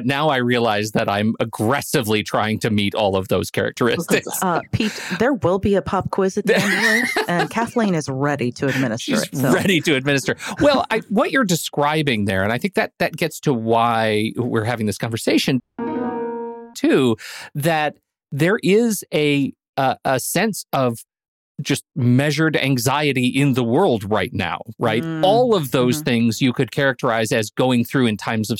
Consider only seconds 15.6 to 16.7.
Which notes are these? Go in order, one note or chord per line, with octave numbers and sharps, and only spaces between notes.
A#3
D#4
B3
A#3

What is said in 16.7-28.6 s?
too, that there is a a, a sense of just measured anxiety in the world right now, right? Mm. All of those mm-hmm. things you could characterize as going through in times of